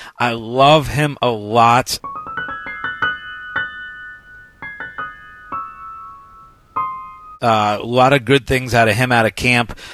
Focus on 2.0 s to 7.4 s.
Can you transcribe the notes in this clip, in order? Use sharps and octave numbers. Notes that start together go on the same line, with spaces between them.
C#6
D#6
E6
F#6
E6 G#6
G#6 C7
F#6 A6
D#6 F#6
F#6 A6
G#6 C7
F#6 A6
D#6 F#6
C#6 E6
C6 D#6